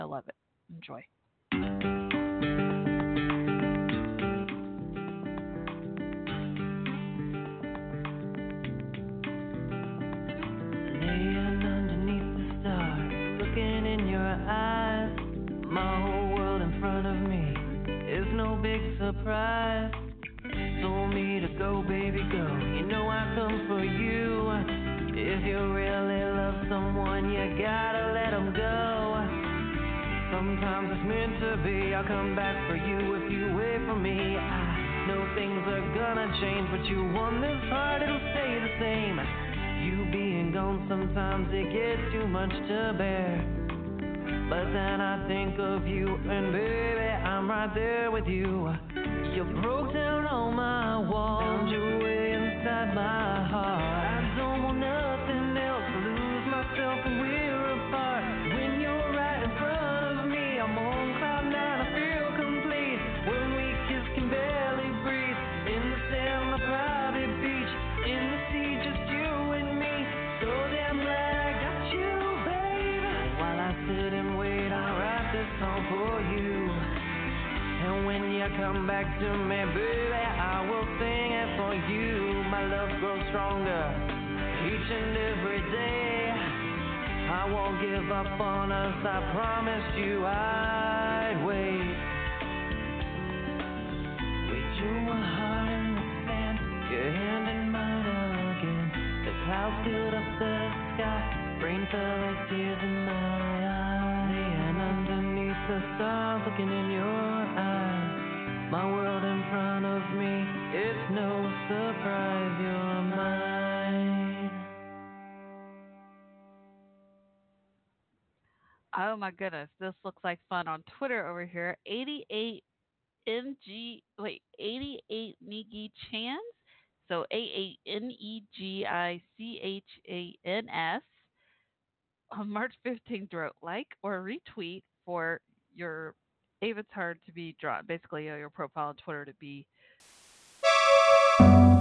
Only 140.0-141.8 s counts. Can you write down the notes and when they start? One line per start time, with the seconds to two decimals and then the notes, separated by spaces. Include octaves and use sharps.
140.63 C#5 E5 D6
141.40 F#2 G3 B3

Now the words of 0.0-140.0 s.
I love it. Enjoy. Laying underneath the stars, looking in your eyes. My whole world in front of me is no big surprise. Told me to go, baby, go. You know I come for you. If you really love someone, you gotta let 'em go. Sometimes it's meant to be. I'll come back for you if you wait for me. I know things are gonna change, but you won this heart, it'll stay the same. You being gone, sometimes it gets too much to bear. But then I think of you, and baby, I'm right there with you. You broke down all my walls, your way inside my heart. I don't want Come back to me, baby, I will sing it for you. My love grows stronger each and every day. I won't give up on us, I promised you I'd wait. With your heart in the sand, your hand in mine again. The clouds filled up the sky, rain fell like tears in my eyes. And underneath the stars, looking in your eyes. My world in front of me, it's no surprise you're mine. Oh my goodness, this looks like fun on Twitter over here. 88 NG, wait, 88 Negi Chans. So A A N E G I C H A N S. On March 15th, wrote like or retweet for your avatar to be drawn, basically your profile on Twitter to be